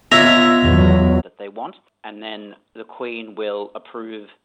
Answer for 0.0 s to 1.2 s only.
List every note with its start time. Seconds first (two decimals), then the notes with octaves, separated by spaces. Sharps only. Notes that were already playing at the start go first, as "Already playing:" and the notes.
0.12 B3 F4 C#5 D#5 E5 A#5
0.62 E2 F#3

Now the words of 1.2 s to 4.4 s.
that they want, and then the Queen will approve